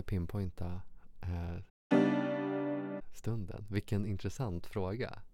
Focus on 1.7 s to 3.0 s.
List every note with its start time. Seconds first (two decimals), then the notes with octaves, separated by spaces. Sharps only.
1.91 C#3 G3 B3 D4 D#4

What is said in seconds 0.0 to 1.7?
pinpointa uh,